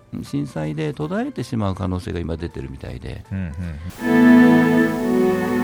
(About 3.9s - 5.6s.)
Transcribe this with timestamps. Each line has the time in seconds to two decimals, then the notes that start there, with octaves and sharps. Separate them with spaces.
4.01 A2 E3 B3 E4 A4
5.01 G#2 F#3 B3 F#4 A4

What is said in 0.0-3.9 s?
震災で途絶えてしまう可能性が今出てるみたいで、うんうんうん、